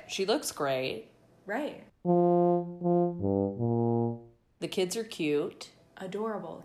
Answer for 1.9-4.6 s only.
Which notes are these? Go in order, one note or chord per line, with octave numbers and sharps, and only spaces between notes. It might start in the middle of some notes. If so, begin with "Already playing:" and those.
F3
F3
G2
A#2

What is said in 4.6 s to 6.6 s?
The kids are cute. Adorable.